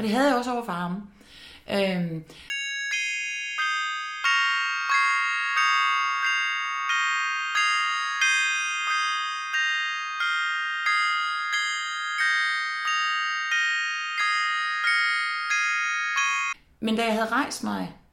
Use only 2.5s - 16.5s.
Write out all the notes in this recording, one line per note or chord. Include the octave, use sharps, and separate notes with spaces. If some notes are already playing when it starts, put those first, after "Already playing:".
Already playing: G#6 C#7 F7
G#6 C7 D#7 G7
D#6 G6 C7 G7
C#6 F6 A#6 C#7 F7
C#6 G#6 C7
D#6 G6 C#7 F7
G6 C7 F7
F6 A#6 D#7 G7
D#6 G#6 C7 F7
G6 C7 D#7 G7
D#6 G6 C7
G6 A#6 F7
F6 C7 G7
D#6 G#6 C7
G#6 C7 G7
G6 A#6 C#7
D#6 A#6 F7
F6 A#6 D#7 G7
D#6 G#6 C7
F6 A#6 C#7
G#6 C7 D#7
C#6 G#6 D#7 G7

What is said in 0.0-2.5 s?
Og det havde jeg også over for ham. Øhm,